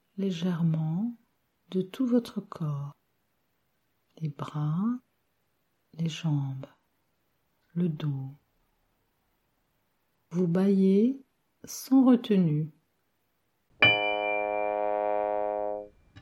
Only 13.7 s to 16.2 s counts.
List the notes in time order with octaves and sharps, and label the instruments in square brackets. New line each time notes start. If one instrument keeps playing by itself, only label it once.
[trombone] G#2 [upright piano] D7 F#7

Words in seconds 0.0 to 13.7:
légèrement de tout votre corps, les bras, les jambes, le dos. Vous baillez sans retenue.